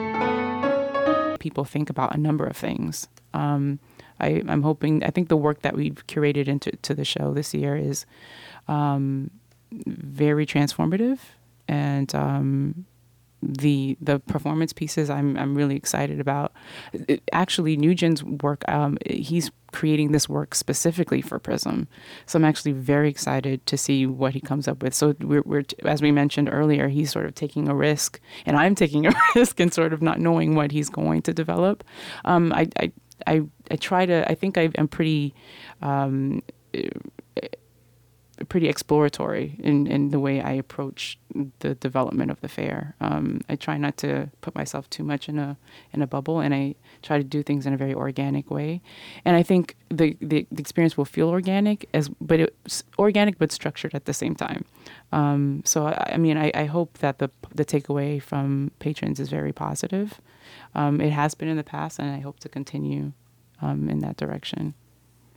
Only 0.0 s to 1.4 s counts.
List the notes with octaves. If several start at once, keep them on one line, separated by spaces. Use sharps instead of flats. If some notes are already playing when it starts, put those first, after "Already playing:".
Already playing: A3 A4
A4
B3 B4
C#4 C#5
C#5
D#4 D#5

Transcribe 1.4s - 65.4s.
people think about a number of things. Um, I, I'm hoping I think the work that we've curated into to the show this year is um, very transformative and um, the the performance pieces I'm I'm really excited about. It, actually, Nyugen's work, um, he's creating this work specifically for Prizm, so I'm actually very excited to see what he comes up with. So we're, we're as we mentioned earlier, he's sort of taking a risk, and I'm taking a risk and sort of not knowing what he's going to develop. Um, I, I I I try to. I think I, am pretty. Um, pretty exploratory in, in the way I approach the development of the fair. Um, I try not to put myself too much in a in a bubble, and I try to do things in a very organic way. And I think the the, the experience will feel organic as, but it's organic but structured at the same time. Um, so I, I mean, I, I, hope that the the takeaway from patrons is very positive. Um, it has been in the past, and I hope to continue um, in that direction.